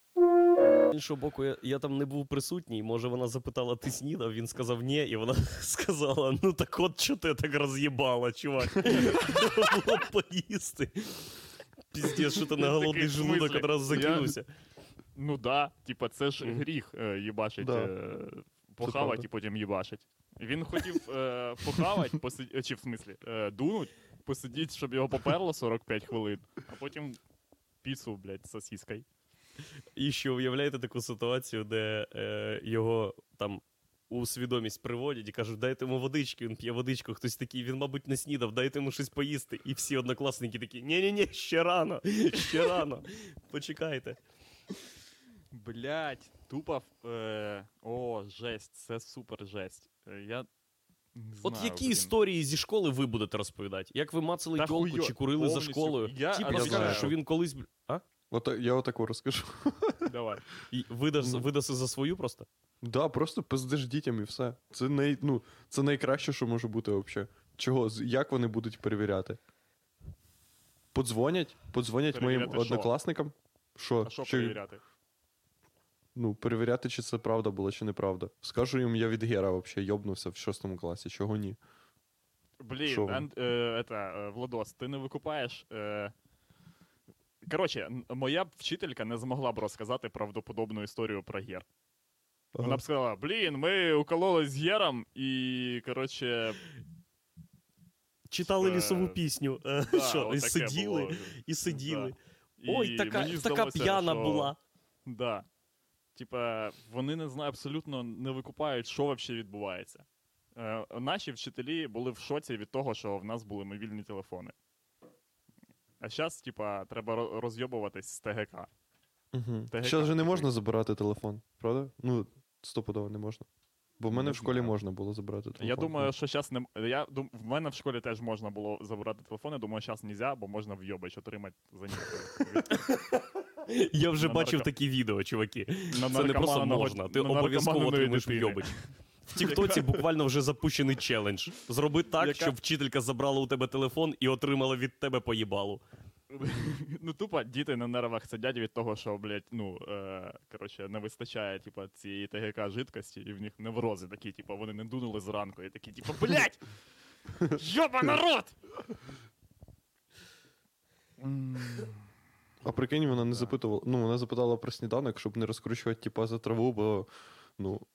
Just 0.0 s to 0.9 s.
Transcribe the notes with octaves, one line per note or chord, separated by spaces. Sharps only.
F4
A#2 D#4 B4 C#5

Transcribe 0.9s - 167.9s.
іншого боку, я, я там не був присутній. Може, вона запитала, ти снідав? Він сказав ні, і вона сказала: ну так от що ти так роз'їбала, чувак. Було поїсти. Піздець, що ти на голодний желудок одразу закинувся. Ну да, типа, це ж гріх е, їбашить, е, похавать і потім їбашить. Він хотів е, похавать, посид... чи в смислі, е, дунуть, посидіть, щоб його поперло 45 хвилин, а потім піцу, блядь, з сосіскою. І ще уявляєте таку ситуацію, де е, його там у свідомість приводять і кажуть, дайте йому водички, він п'є водичку, хтось такий, він, мабуть, не снідав, дайте йому щось поїсти. І всі однокласники такі: ні-ні-ні, ще рано, ще рано. Почекайте. Блять, тупо. Е... О, жесть, це супер жесть. Е, Я не От знаю, які блін. історії зі школи ви будете розповідати? Як ви мацали Та хуйо, чи курили за повністю. школою? Я Тіп розкажу. розкаже, що він колись. бл- А? От, я отаку розкажу. Давай. І видас, Ну. видаси за свою просто? Да, просто пиздиш дітям і все. Це най, ну, це найкраще, що може бути взагалі. Чого? З- Як вони будуть перевіряти? Подзвонять? Подзвонять моїм Перевіряти що? однокласникам? Що? А що Чи- перевіряти? Ну, перевіряти, чи це правда було, чи неправда. Скажу їм, я від Гера взагалі йобнувся в шостому класі, чого ні. Блін? Ан, е, это, е, Владос, ти не викупаєш. Е... Коротше, моя вчителька не змогла б розказати правдоподобну історію про гер. Вона Ага. б сказала: блін, ми укололись з гером, і, коротше, Читали лісову пісню. е, да, Що, і сиділи, було. і сиділи. Да. Ой, І така, така здалося, п'яна що- була. Да. Типа, вони не знаю, абсолютно не викупають, що взагалі відбувається. Е, наші вчителі були в шоці від того, що в нас були мобільні телефони. А зараз, типа, треба розйобуватись з ТГК. Угу. ТГК. Зараз же не можна забирати телефон, правда? Ну, стопудово не можна. Бо в мене Не в школі знаю. можна було забрати телефон. Я думаю, що зараз не. Я дум... В мене в школі теж можна було забирати телефони, думаю, зараз не можна, бо можна вйобач отримати за них. Я вже На бачив нарко- такі відео, чуваки. На Це не просто можна. Ти обов'язково отримаєш вйобич. В Тіктоці буквально вже запущений челендж. Зроби так, Яка- щоб вчителька забрала у тебе телефон і отримала від тебе поїбалу. Ну, тупо діти на нервах сидять від того, що, блядь, ну, е, коротше, не вистачає, типа, цієї ТГК жидкості, і в них неврози такі, типа, вони не дунули зранку, і такі, типа, блядь! Йоба народ! А прикинь, вона не запитувала. Ну, вона запитала про сніданок, щоб не розкручувати типа за траву, бо ну,